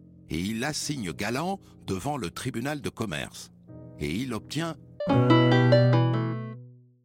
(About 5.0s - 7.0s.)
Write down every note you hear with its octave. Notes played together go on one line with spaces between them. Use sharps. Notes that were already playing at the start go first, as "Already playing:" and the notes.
Already playing: D5
B2 C#4
E4
G4
D5
E3
A3